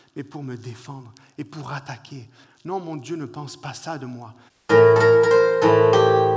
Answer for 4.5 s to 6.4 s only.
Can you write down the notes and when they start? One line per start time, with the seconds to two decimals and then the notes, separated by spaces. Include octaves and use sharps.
4.69 A2 E3 A#4
4.96 A4 A#4
5.23 A#4
5.31 C5
5.62 A2 E3 A4
5.93 G4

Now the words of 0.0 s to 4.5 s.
mais pour me défendre et pour attaquer. Non, mon Dieu ne pense pas ça de moi.